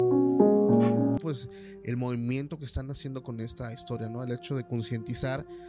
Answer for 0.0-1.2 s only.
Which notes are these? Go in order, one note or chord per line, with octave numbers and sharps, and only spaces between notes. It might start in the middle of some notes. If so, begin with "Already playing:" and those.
Already playing: B2 F#4
C#4
G#3
A#2
C#4